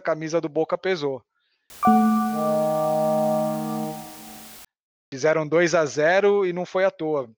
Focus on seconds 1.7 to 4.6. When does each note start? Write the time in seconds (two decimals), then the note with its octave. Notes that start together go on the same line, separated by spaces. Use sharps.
1.83 A3 F#5 D6
2.29 D#3